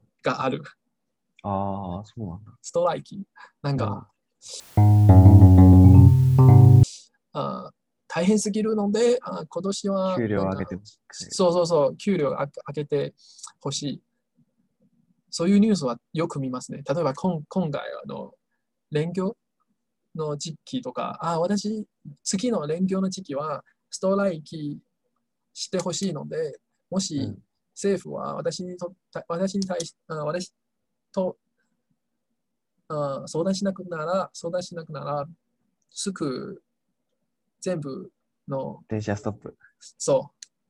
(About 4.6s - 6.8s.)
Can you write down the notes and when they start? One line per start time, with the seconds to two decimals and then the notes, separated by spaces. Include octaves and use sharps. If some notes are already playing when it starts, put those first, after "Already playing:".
4.77 G#2
5.09 F#2
5.25 G#2
5.42 F#2
5.58 F#2
5.73 F#2
5.84 A#2
5.94 C3
6.38 C3
6.48 G#2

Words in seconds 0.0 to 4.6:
がある。ああ、そうなんだ。ストライキ。なんか、